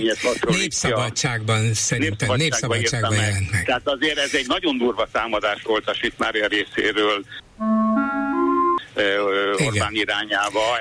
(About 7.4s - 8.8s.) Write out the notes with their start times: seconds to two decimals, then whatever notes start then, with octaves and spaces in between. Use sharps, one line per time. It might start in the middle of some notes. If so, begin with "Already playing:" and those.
7.60 A3
7.96 C#4
8.33 F4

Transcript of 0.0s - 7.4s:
a népszabadságban szerintem, népszabadságban jelent meg. Tehát azért ez egy nagyon durva támadás volt a Schmidt Mária részéről